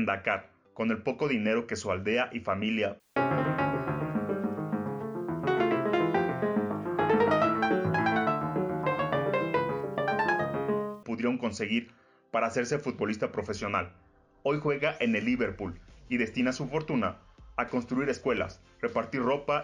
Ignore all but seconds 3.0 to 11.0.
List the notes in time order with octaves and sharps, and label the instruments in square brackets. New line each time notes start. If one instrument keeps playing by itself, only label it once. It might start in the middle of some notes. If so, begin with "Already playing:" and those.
[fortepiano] C3 C#4
D2
C4
D#3
D2 C#4
C3
D2
D#3
G#2
G3
G#2
D#3
G#2
C#3
A3
F3
E2
C#3 F#4
A3 F4
C3 E4
G#3
F4
E3
F2 G4
C3
G#3
G#2
G#1
F3
G#1 G#4
G#2 A4
A#4
G#1 D#5
A2 E5
A3
G5
F#3
A1
A2 G#5
G5
A3 F#5
D3 E5
D#2
F#3
D#2
D3 C5
D#2 C#5
C#3 D5
G3
C5
E3
C#2 B4
C#3
G3
C#3 D5
G#3 G5
A5
F3 G#5
C#2 D#5
C#3
G#3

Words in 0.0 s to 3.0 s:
Dakar con el poco dinero que su aldea y familia